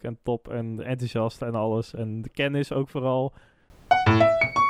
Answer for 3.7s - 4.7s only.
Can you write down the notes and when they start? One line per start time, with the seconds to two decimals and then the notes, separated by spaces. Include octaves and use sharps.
3.91 F#5
4.06 A2
4.20 E5
4.41 C#7
4.56 C#6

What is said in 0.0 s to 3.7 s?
En top. En enthousiast en alles. En de kennis ook vooral.